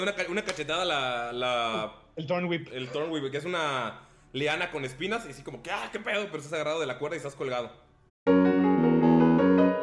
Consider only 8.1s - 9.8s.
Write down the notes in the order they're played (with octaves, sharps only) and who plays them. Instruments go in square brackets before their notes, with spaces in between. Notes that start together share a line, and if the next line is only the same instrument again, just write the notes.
[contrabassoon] F#2 [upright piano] A#4 C#5
[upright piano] F#4
[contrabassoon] F#2
[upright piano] F#4
G#4
[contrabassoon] E2
[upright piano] F#4 A#4
[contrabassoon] E2 [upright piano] G#4
[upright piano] G#4 B4
[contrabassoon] F#2 [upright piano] A#4 C#5
[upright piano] B4 D#5